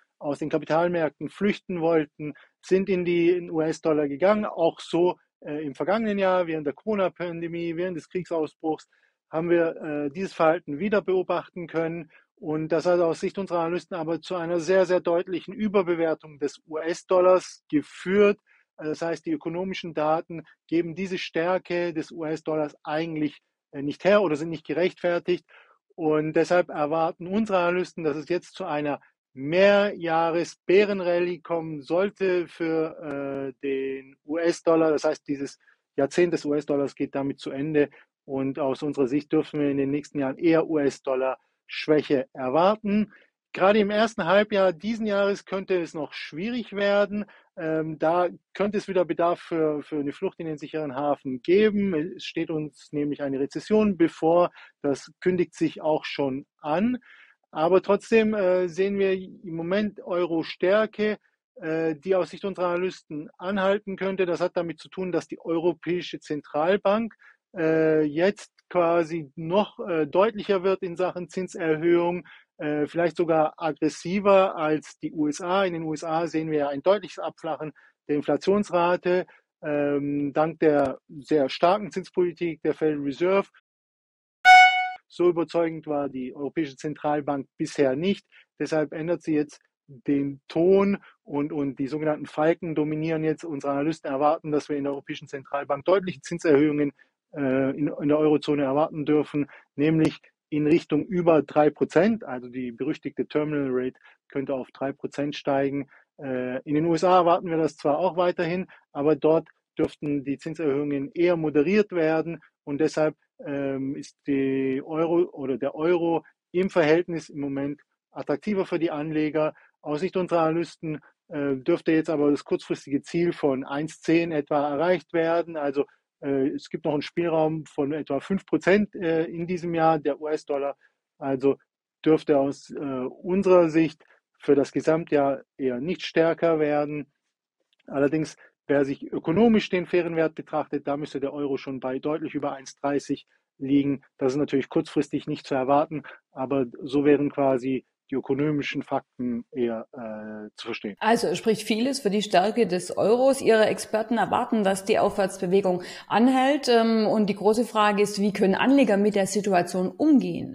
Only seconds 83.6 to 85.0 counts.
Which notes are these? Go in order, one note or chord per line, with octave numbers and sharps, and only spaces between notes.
F#5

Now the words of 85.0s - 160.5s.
So überzeugend war die Europäische Zentralbank bisher nicht. Deshalb ändert sie jetzt den Ton und, und die sogenannten Falken dominieren jetzt. Unsere Analysten erwarten, dass wir in der Europäischen Zentralbank deutliche Zinserhöhungen äh, in, in der Eurozone erwarten dürfen, nämlich in Richtung über drei Prozent. Also die berüchtigte Terminal Rate könnte auf drei Prozent steigen. Äh, in den USA erwarten wir das zwar auch weiterhin, aber dort dürften die Zinserhöhungen eher moderiert werden und deshalb ähm, ist die Euro oder der Euro im Verhältnis im Moment attraktiver für die Anleger. Aus Sicht unserer Analysten äh, dürfte jetzt aber das kurzfristige Ziel von 1,10 etwa erreicht werden. Also äh, es gibt noch einen Spielraum von etwa 5 Prozent äh, in diesem Jahr der US-Dollar. Also dürfte aus äh, unserer Sicht für das Gesamtjahr eher nicht stärker werden. Allerdings, wer sich ökonomisch den fairen Wert betrachtet, da müsste der Euro schon bei deutlich über 1,30 liegen. Das ist natürlich kurzfristig nicht zu erwarten, aber so wären quasi die ökonomischen Fakten eher äh, zu verstehen. Also spricht vieles für die Stärke des Euros. Ihre Experten erwarten, dass die Aufwärtsbewegung anhält. Ähm, und die große Frage ist, wie können Anleger mit der Situation umgehen?